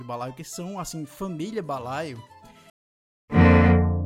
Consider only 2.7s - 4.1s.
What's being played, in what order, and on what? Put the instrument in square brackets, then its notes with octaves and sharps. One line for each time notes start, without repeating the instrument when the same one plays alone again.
[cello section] F2 D3 F3 A#3